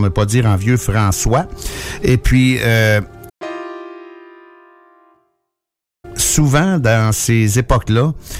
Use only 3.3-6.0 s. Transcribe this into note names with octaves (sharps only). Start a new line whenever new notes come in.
E4 F4 G4 D#5